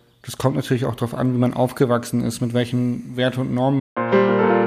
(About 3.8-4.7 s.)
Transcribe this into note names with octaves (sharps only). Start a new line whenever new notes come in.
A#2 C5
G3 C5
A#2 A#4
A4
A#2
F4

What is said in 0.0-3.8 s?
das kommt natürlich auch darauf an, wie man aufgewachsen ist, mit welchen Werten und Normen